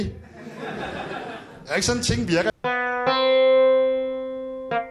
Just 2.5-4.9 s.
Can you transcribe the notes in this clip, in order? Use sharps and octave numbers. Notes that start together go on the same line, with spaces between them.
B3
C4
A#3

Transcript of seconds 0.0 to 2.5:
Jeg er ikke sådan, ting virker.